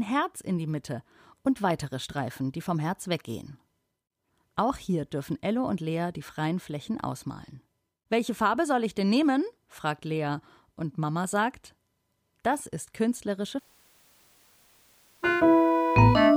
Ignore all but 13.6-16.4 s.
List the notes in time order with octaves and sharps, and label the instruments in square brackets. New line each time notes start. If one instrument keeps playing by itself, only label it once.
[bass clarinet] F4 [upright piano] F#6
[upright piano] E4 [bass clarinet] B4
[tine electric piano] A1 A2 A#5 [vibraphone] B3
[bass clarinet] A3 [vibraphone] D4 [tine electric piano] D#5 E5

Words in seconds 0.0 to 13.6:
Herz in die Mitte und weitere Streifen, die vom Herz weggehen. Auch hier dürfen Ello und Lea die freien Flächen ausmalen. Welche Farbe soll ich denn nehmen? fragt Lea, und Mama sagt, das ist künstlerische